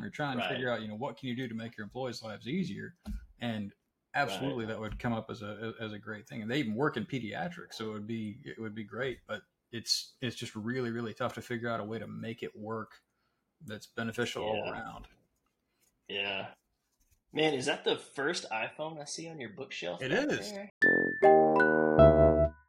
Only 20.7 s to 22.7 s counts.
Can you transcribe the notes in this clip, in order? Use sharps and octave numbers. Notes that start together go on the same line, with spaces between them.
F1 A6
D#2 G4 D#5 G5
B5 F#6
D2 E5